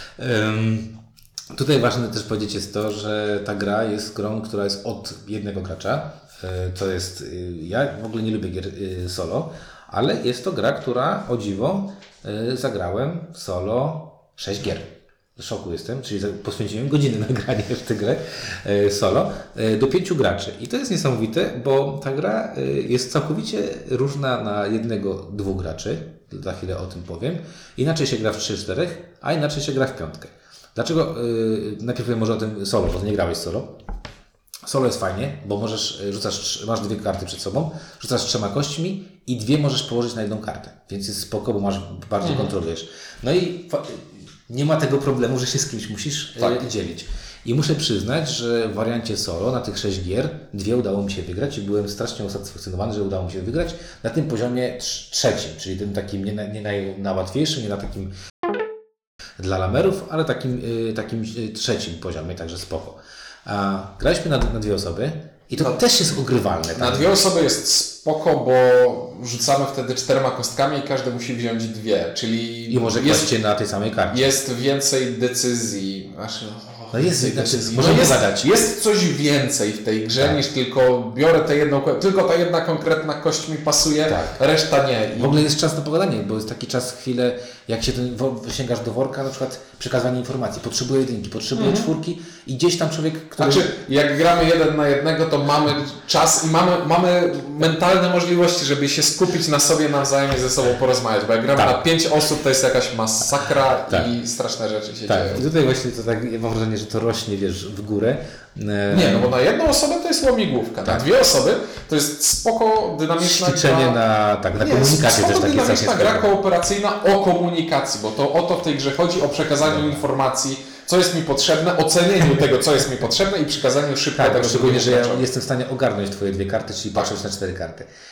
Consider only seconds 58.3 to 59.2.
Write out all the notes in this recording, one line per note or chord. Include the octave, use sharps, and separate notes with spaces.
F4
G#3
B4
A4